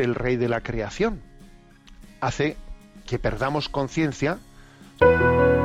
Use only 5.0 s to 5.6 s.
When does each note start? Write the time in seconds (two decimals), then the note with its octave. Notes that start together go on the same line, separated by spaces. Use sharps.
5.01 E2 B4
5.20 B2
5.39 C#4